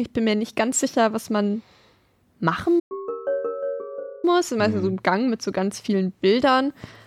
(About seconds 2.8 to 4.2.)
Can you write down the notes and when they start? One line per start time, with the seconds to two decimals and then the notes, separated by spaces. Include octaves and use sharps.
2.91 G4
3.08 A#4
3.27 C#5
3.45 A#4
3.62 C#5
3.80 G#4
3.98 C5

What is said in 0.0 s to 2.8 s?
Ich bin mir nicht ganz sicher, was man machen